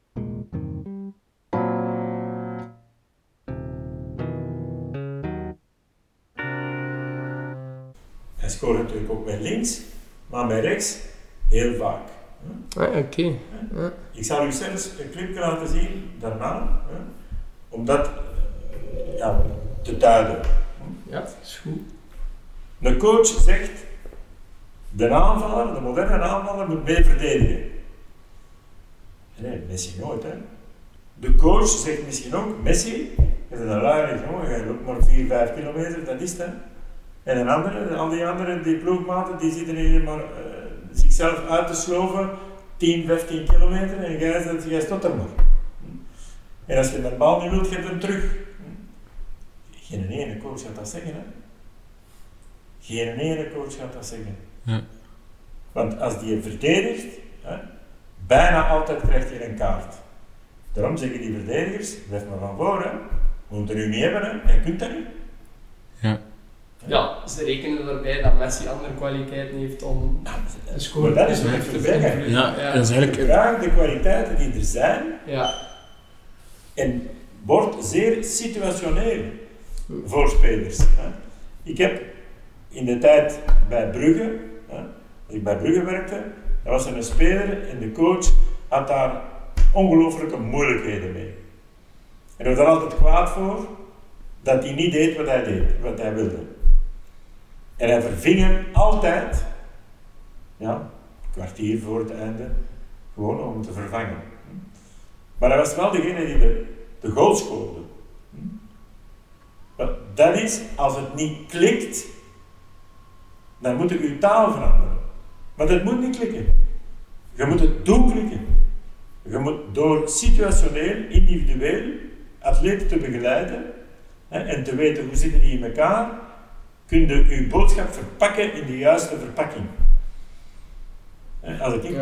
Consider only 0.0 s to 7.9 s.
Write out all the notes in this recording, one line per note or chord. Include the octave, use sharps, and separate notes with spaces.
D#1 C2 A#2 G#3
E2 G2 C3 D#3
G3
A#2 F#3 C4 A5 B5
D#1 C3
F2 B2 D#3 E3
C#3
D#2 D#3 F#3
C3 D4 F#4 A#4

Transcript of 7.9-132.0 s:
Hij scoort natuurlijk ook met links, maar met rechts heel vaak. Ah, Oké. Ja. Ik zal u zelfs een clipje laten zien daarna, hè, om dat eh, ja, te duiden. ja, is goed. De coach zegt, de aanvaller, de moderne aanvaller moet mee verdedigen. Nee, Messi nooit hè. De coach zegt misschien ook, Messi, je bent een luie jongen, je loopt maar 4, 5 kilometer, dat is het hè. En een andere, al die andere, die ploegmaten, die zitten hier maar eh, zichzelf uit te sloven, 10, 15 kilometer, en jij, zegt, jij stopt er maar. En als je de bal niet wilt, geef hem terug. Geen ene coach gaat dat zeggen hè. Geen ene coach gaat dat zeggen. Ja. Want als die je verdedigt, hè, bijna altijd krijgt je een kaart. Daarom zeggen die verdedigers, blijf maar van voor, hè. We moeten er nu niet hebben, hè. Jij kunt dat niet. Ja. Ja, ze rekenen erbij dat Messi andere kwaliteiten heeft om een score Maar dat is wat ik te. Ja, dat is eigenlijk... Gebruik de kwaliteiten die er zijn Ja, en word zeer situationeel voor spelers. Hè. Ik heb in de tijd bij Brugge, hè, ik bij Brugge werkte, er was er een speler en de coach had daar ongelooflijke moeilijkheden mee. En hij was er altijd kwaad voor dat hij niet deed wat hij deed, wat hij wilde. En hij verving hem altijd, ja, een kwartier voor het einde, gewoon om te vervangen. Maar hij was wel degene die de, de goal scoorde. Dat is, als het niet klikt, dan moet je je taal veranderen. Maar dat moet niet klikken. Je moet het doen klikken. Je moet door situationeel, individueel, atleten te begeleiden hè, en te weten hoe zitten die in elkaar, kun je je boodschap verpakken in de juiste verpakking. Hè, Als ik Ja.